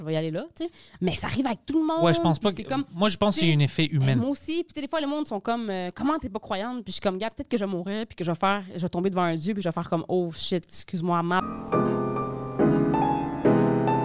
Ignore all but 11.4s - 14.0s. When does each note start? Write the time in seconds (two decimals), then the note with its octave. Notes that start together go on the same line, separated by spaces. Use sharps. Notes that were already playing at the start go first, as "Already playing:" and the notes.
Already playing: F2 A3 D6 D#6
11.72 C3 F3 G#3 B3 D6
12.16 D6
12.59 D2 C#3 E3 G#3 B3
12.94 A5
13.02 G#5
13.45 C3 E3 G#3 B3
13.87 A5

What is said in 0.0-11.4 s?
vais y aller là, tu sais. Mais ça arrive avec tout le monde. Ouais, je pense pas que. comme, moi, je pense que c'est un effet humain. moi aussi. Puis des fois, le monde sont comme, euh, comment t'es pas croyante? Puis je suis comme, gars, peut-être que je vais mourir, puis que je vais faire, je vais tomber devant un Dieu, puis je vais faire comme, oh shit, excuse-moi, ma